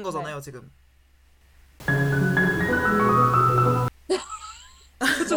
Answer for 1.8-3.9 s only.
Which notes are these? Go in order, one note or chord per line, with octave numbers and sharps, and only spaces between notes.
C#3 G#6
C#3
F#6
F#3
F#3 G#6
E2
A#6
B3 F#6
G#3 E6
B2 C#6
D#6
B3
B2 E6
B2
E6
B3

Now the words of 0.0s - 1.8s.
거잖아요, 지금.